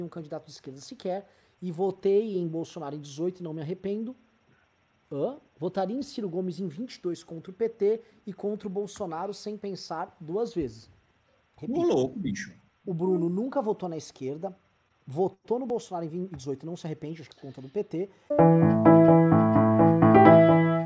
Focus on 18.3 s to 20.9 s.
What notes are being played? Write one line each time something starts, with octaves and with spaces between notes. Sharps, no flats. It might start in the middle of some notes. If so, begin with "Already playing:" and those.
Already playing: D4
E3
A2
E3 E4
E3
A2
A2
E3
A2
G4
E3 E4
E3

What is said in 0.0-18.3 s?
um candidato de esquerda sequer, e votei em Bolsonaro em 18 e não me arrependo, hã? votaria em Ciro Gomes em 22 contra o PT e contra o Bolsonaro sem pensar duas vezes. Repito, louco, bicho. o Bruno nunca votou na esquerda, votou no Bolsonaro em 20 18 e não se arrepende, acho que conta do PT,